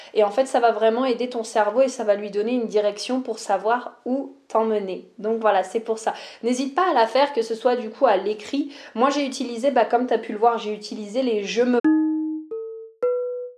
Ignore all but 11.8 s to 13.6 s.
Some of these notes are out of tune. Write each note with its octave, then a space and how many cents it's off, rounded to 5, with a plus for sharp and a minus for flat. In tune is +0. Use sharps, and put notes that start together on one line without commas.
D#4 +5
A4 +30
B4 +0